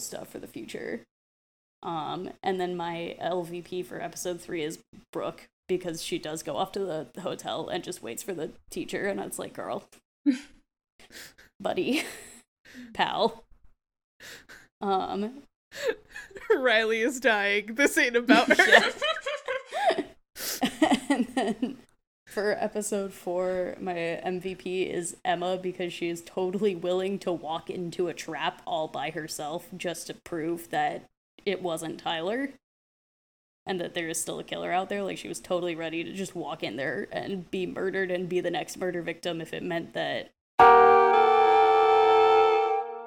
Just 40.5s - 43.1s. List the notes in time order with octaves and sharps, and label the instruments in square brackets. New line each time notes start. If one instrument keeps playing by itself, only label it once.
[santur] A#3 [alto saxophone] G4 [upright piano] F#5 [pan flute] G5
[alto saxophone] A4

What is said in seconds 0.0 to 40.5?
stuff for the future. Um, and then my LVP for episode three is Brooke because she does go off to the hotel and just waits for the teacher, and it's like, girl, buddy, pal. Um, Riley is dying. This ain't about her. And then for episode four, my MVP is Emma because she is totally willing to walk into a trap all by herself just to prove that it wasn't Tyler and that there is still a killer out there. Like, she was totally ready to just walk in there and be murdered and be the next murder victim if it meant that